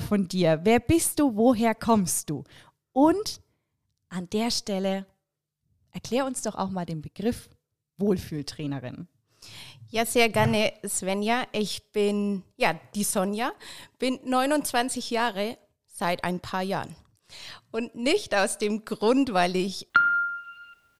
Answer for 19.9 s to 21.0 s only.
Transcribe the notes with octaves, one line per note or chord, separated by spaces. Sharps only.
F6